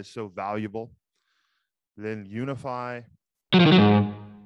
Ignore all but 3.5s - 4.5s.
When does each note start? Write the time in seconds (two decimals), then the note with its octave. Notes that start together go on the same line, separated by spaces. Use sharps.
3.54 F#3
3.60 F3
3.66 D#3
3.72 F#3
3.78 G#2